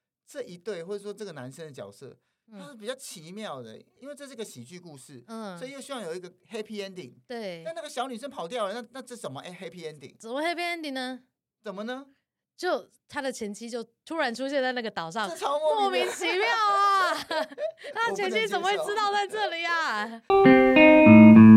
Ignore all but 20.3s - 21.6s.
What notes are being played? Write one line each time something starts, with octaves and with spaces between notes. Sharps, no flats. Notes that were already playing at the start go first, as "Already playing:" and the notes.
Already playing: G4
C4
D#4
A2
A2